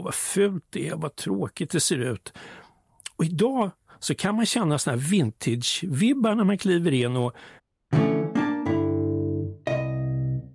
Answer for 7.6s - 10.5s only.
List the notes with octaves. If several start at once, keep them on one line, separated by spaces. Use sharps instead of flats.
D3 E3 F3 A3 C#4
A#3 D4 A5
G2 D3 E4
C2 D#5